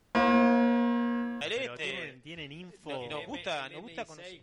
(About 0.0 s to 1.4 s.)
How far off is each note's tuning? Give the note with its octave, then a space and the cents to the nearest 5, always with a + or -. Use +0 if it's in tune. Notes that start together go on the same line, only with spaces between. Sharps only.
A#3 +35 E4 -15 C5 +45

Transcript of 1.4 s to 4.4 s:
del Este. tienen- tienen info. No, nos gusta, nos gusta M6, conocer.